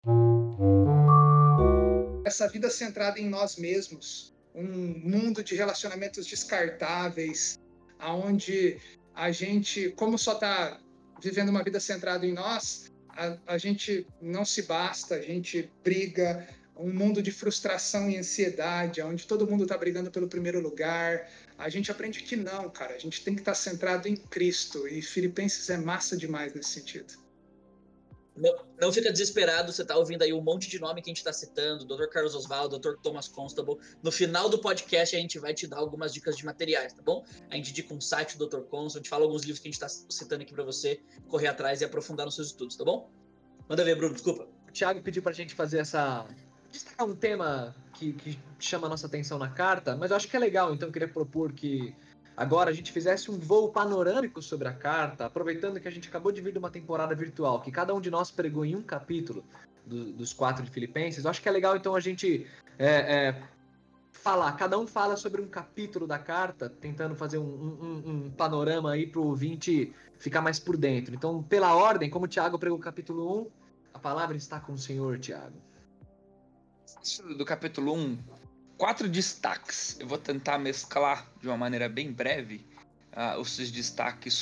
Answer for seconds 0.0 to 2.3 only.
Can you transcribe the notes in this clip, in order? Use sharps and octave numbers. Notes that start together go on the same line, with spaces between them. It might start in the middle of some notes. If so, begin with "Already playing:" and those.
A#2
G2
D3
C#6 D6
C#2 F#4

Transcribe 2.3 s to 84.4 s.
essa vida centrada em nós mesmos, um mundo de relacionamentos descartáveis, aonde a gente, como só está vivendo uma vida centrada em nós, a, a gente não se basta, a gente briga, um mundo de frustração e ansiedade, onde todo mundo está brigando pelo primeiro lugar. A gente aprende que não, cara. A gente tem que estar tá centrado em Cristo. E Filipenses é massa demais nesse sentido. Não, não fica desesperado, você tá ouvindo aí um monte de nome que a gente tá citando, Dr. Carlos Oswaldo, Dr. Thomas Constable. No final do podcast a gente vai te dar algumas dicas de materiais, tá bom? A gente indica um site do Dr. Constable, a gente fala alguns livros que a gente tá citando aqui para você correr atrás e aprofundar nos seus estudos, tá bom? Manda ver, Bruno, desculpa. O Thiago pediu pra gente fazer essa. destacar um tema que, que chama a nossa atenção na carta, mas eu acho que é legal, então eu queria propor que agora a gente fizesse um voo panorâmico sobre a carta, aproveitando que a gente acabou de vir de uma temporada virtual, que cada um de nós pregou em um capítulo do, dos quatro de Filipenses. Eu acho que é legal então a gente é, é, falar, cada um fala sobre um capítulo da carta, tentando fazer um, um, um panorama aí para o ouvinte ficar mais por dentro. Então, pela ordem, como o Tiago pregou o capítulo 1, a palavra está com o Senhor, Tiago. Do capítulo 1, quatro destaques. Eu vou tentar mesclar de uma maneira bem breve uh, os destaques